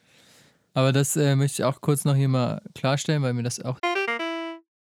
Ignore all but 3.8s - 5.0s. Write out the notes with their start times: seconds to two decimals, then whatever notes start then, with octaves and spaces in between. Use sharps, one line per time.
3.83 F4
3.95 G4
4.07 A#3
4.19 E4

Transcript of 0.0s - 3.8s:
Aber das äh, möchte ich auch kurz noch hier mal klarstellen, weil mir das auch